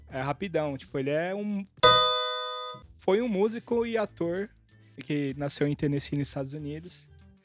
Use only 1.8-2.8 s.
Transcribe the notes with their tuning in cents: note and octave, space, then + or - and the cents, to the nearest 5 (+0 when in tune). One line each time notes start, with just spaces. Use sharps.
B4 +25 D#5 +0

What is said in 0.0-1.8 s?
é rapidão, tipo, ele é um